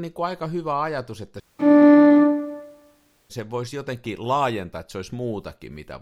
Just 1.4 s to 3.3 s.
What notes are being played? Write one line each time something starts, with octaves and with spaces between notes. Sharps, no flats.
D4